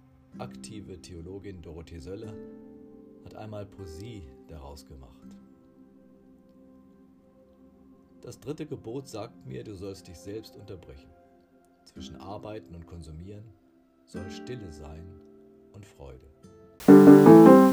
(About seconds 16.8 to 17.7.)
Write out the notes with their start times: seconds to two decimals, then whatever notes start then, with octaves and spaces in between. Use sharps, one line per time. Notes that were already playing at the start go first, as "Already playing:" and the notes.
16.88 D3 G3
17.07 D3 G3
17.26 E3 A3
17.45 G3 C4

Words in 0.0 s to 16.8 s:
aktive Theologin Dorothee Sölle hat einmal Poesie daraus gemacht. Das dritte Gebot sagt mir, du sollst dich selbst unterbrechen. Zwischen Arbeiten und Konsumieren soll Stille sein und Freude.